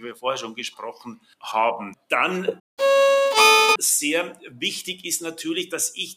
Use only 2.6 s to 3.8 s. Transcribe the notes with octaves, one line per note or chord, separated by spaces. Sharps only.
C#5
A4 D#6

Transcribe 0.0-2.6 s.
wir vorher schon gesprochen haben. Dann